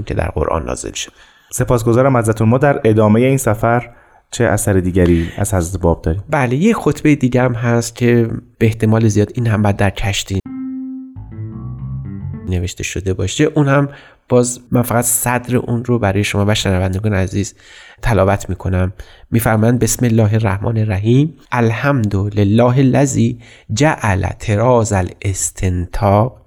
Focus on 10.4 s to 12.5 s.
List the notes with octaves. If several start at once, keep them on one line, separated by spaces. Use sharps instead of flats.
C4
G#1
A2
B1
C2
G2
F#1
A3